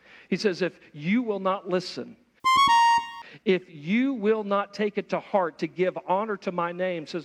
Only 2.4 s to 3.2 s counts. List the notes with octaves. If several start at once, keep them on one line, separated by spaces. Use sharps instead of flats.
C6
C#6
A#5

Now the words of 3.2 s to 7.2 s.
if you will not take it to heart to give honor to my name, says